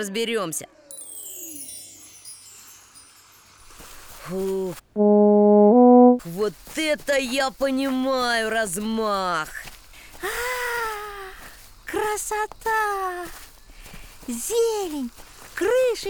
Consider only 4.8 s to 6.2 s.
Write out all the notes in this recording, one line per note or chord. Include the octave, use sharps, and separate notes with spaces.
G#3
B3